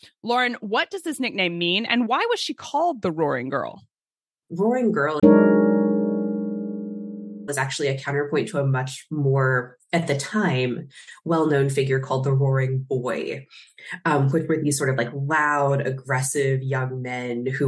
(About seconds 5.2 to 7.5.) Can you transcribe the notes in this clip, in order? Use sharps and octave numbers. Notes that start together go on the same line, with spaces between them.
F#3 G#3 D4 D#4 A#4 C#5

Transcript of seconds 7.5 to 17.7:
is actually a counterpoint to a much more, at the time, well known figure called the Roaring Boy, um, which were these sort of like loud, aggressive young men who